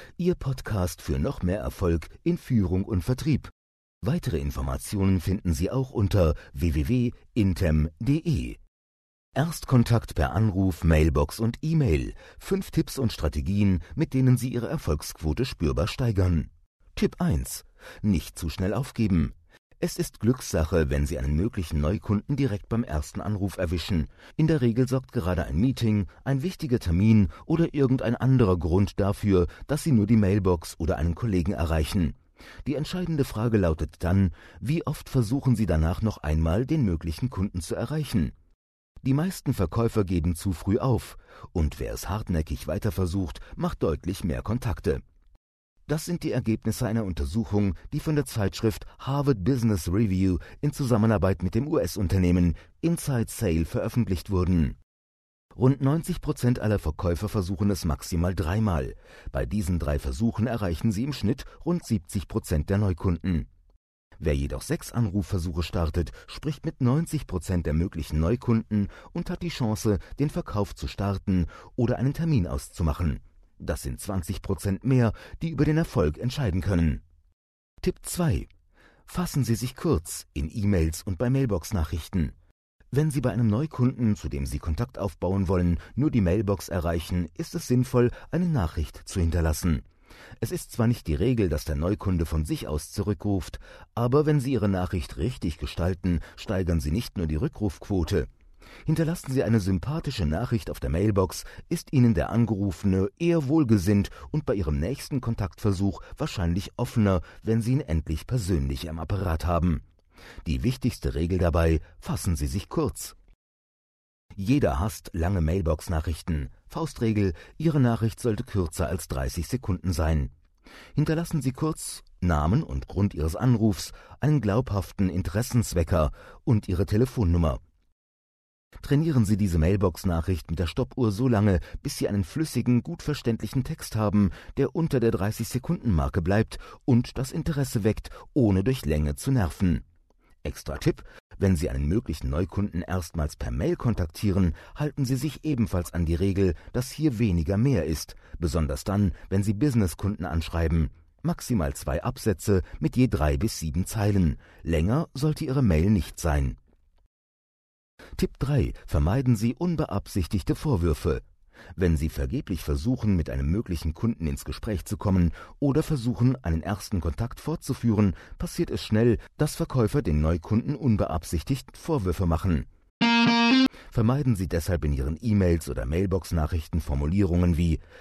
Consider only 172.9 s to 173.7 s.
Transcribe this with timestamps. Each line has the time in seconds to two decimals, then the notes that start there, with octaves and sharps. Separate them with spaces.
173.02 A#3
173.27 A#3
173.51 C4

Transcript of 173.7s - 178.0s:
Vermeiden Sie deshalb in Ihren E-Mails oder Mailbox-Nachrichten Formulierungen wie